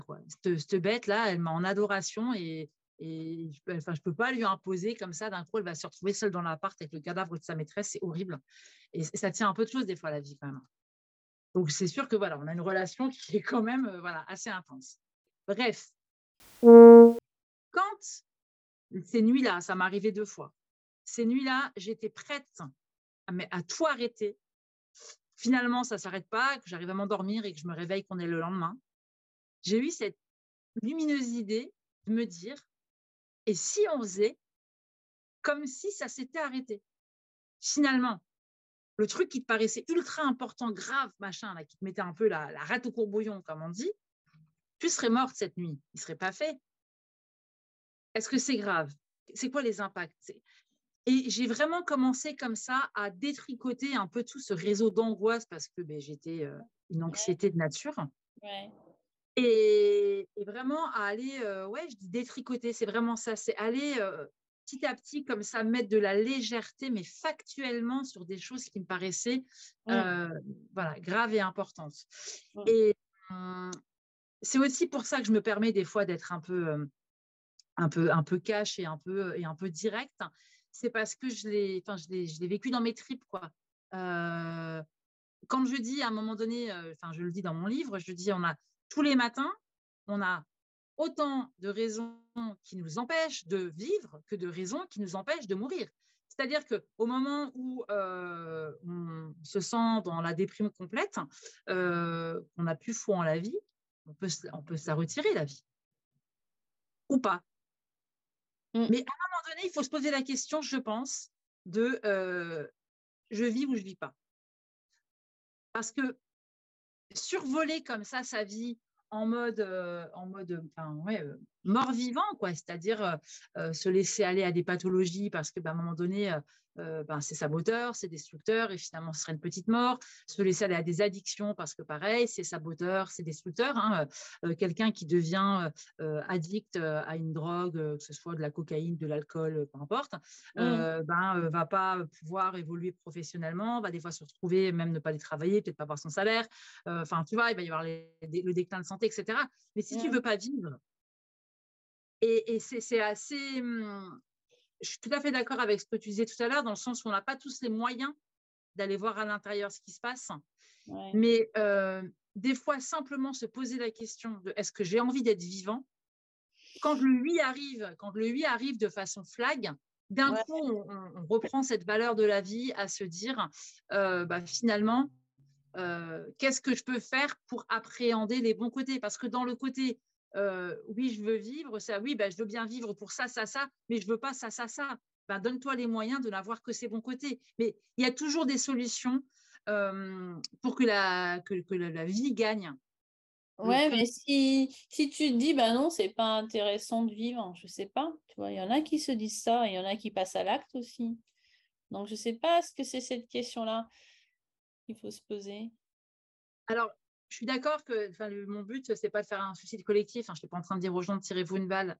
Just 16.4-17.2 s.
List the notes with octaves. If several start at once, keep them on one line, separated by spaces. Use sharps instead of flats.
A#3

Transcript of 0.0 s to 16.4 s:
Quoi. Cette, bête-là, elle m'a en adoration et, et je ne peux pas lui imposer comme ça. D'un coup, elle va se retrouver seule dans l'appart avec le cadavre de sa maîtresse. C'est horrible. Et ça tient un peu de choses, des fois, la vie, quand même. Donc, c'est sûr que voilà, on a une relation qui est quand même euh, voilà, assez intense. Bref,